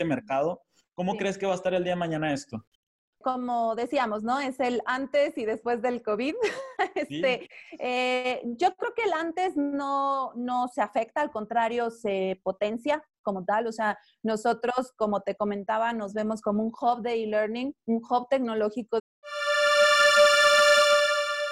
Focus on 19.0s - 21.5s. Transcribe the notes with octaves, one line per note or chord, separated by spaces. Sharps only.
D5 F6 A6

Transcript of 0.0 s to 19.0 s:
mercado? ¿Cómo crees que va a estar el día de mañana esto? Como decíamos, ¿no? Es el antes y después del COVID. este, eh, yo creo que el antes no, no se afecta, al contrario, se potencia como tal. O sea, nosotros, como te comentaba, nos vemos como un hub de e-learning, un hub tecnológico